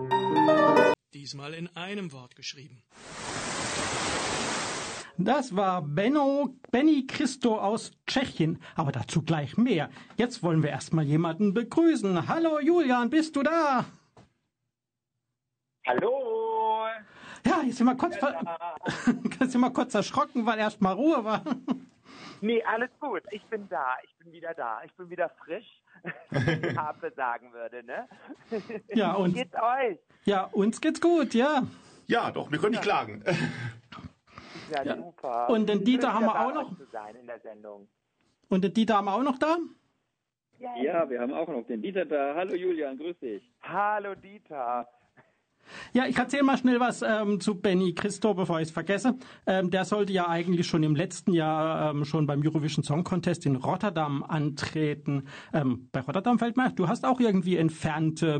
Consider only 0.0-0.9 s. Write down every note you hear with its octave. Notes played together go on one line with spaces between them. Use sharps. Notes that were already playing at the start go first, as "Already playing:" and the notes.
Already playing: C3
G3 A#5
D#3
A5
G3 D#5
D5
D3 A#4
B4